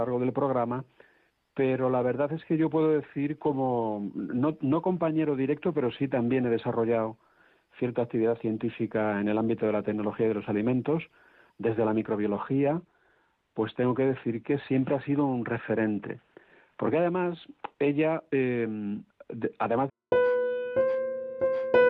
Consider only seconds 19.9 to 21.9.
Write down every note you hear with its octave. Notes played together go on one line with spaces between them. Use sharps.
B4
C5
C5
B4